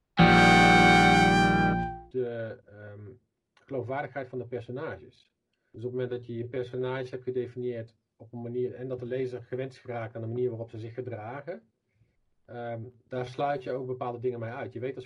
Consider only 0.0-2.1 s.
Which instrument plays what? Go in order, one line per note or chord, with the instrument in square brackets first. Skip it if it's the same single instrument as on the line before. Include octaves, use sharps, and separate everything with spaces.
[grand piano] A#1 [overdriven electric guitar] D#3 G3 [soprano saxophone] F#5 [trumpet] G5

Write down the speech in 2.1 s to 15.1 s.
de um, geloofwaardigheid van de personages. Dus op het moment dat je je personage hebt gedefinieerd op een manier en dat de lezer gewend is geraakt aan de manier waarop ze zich gedragen, um, daar sluit je ook bepaalde dingen mee uit. Je weet als